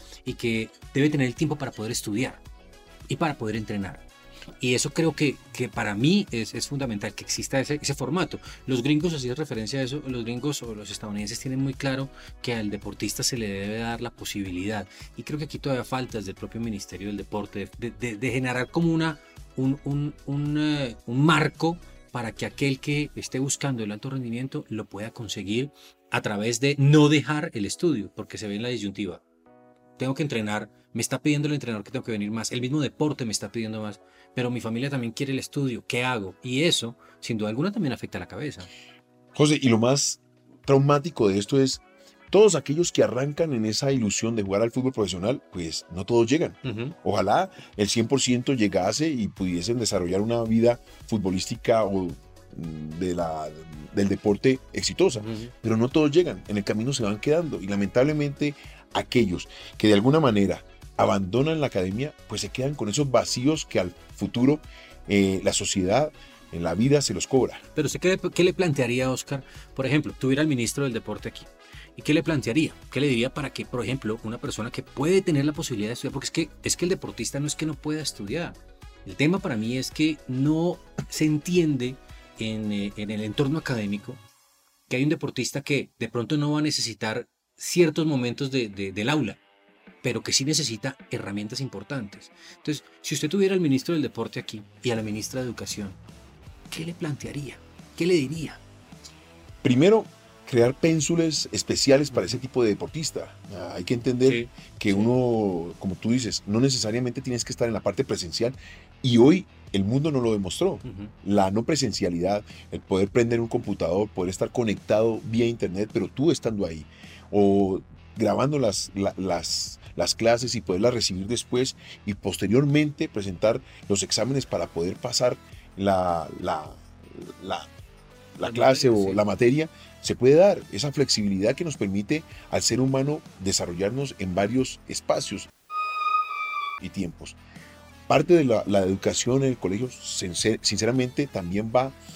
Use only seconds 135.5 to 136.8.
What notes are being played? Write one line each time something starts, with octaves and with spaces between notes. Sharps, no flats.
D#6
D6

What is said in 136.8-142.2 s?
y tiempos. Parte de la, educación en el colegio, sincer- sinceramente, también va